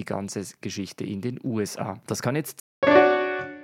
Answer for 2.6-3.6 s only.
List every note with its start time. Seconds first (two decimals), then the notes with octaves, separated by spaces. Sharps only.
2.83 C#5
2.87 D4
2.91 D5
2.95 F#4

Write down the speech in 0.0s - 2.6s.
ganze Geschichte in den USA. Das kann jetzt